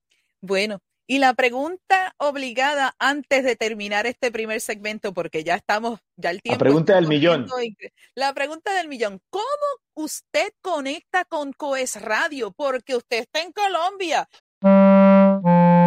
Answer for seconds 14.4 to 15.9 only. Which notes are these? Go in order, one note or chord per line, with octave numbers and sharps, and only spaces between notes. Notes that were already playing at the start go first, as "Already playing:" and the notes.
G3
F3